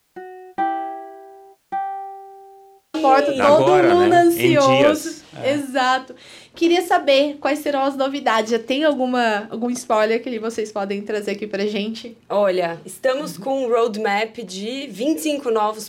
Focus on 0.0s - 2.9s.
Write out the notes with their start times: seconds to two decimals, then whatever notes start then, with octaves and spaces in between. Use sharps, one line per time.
0.16 F#4
0.58 E4 G4
1.72 G4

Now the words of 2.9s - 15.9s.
porta, todo Agora, mundo né? Ansioso. dias. Exato. Queria saber quais serão as novidades. Já tem alguma, algum spoiler que vocês podem trazer aqui pra gente? Olha, estamos com um roadmap de 25 novos